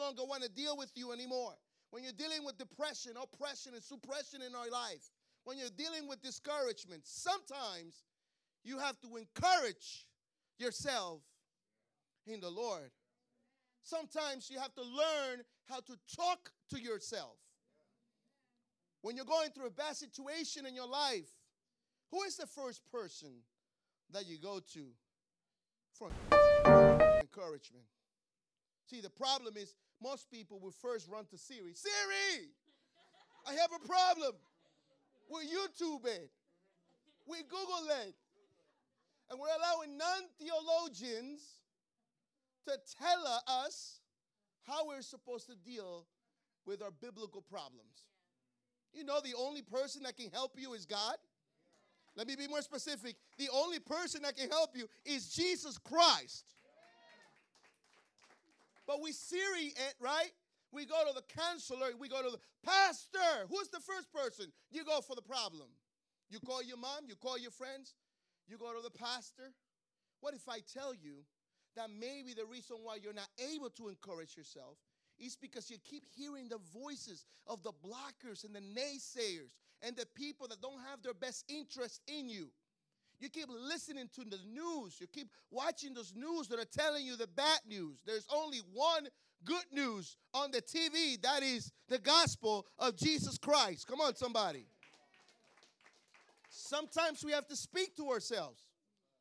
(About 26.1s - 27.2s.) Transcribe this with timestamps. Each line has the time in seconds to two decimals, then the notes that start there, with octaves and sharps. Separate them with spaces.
26.32 D5
26.65 D#2 D3 G3 A#3 D5
27.00 D#5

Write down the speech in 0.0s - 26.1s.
longer want to deal with you anymore. When you're dealing with depression, oppression, and suppression in our life, when you're dealing with discouragement, sometimes you have to encourage yourself in the Lord. Sometimes you have to learn how to talk to yourself. When you're going through a bad situation in your life, who is the first person that you go to for